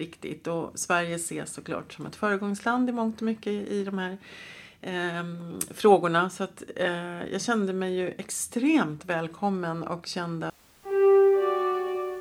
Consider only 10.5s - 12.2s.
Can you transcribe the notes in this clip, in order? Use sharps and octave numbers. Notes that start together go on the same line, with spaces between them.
G4
F#4 D5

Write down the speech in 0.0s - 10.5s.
riktigt och Sverige ses såklart som ett föregångsland i mångt och mycket i de här eh, frågorna. Så att eh, jag kände mig ju extremt välkommen och kände